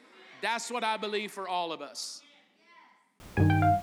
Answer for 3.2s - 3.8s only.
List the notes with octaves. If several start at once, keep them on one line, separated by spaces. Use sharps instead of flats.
G2 D#3 G#5
G5
F5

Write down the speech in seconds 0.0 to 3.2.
That's what I believe for all of us.